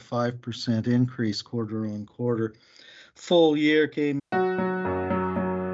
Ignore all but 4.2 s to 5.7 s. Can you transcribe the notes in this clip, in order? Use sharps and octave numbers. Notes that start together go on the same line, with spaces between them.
F#3 F#4
F#3
F#2
F#3
F#3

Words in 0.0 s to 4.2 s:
5% increase quarter on quarter. Full year came